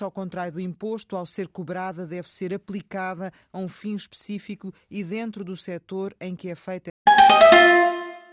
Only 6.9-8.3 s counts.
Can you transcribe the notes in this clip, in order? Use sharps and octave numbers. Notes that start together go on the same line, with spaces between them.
G#5
G5
D#5
E5
F4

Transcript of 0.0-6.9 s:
ao contrário do imposto, ao ser cobrada, deve ser aplicada a um fim específico e dentro do setor em que é feita